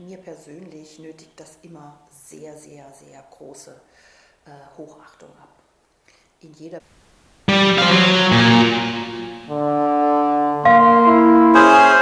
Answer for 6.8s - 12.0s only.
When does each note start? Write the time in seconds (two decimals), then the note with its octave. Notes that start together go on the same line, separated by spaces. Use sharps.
7.49 G3
7.78 C5 F5
7.91 F#3
8.32 A#2
9.50 D3
10.65 A#3 F5 C6
11.07 E4
11.55 C#4 G#4 C5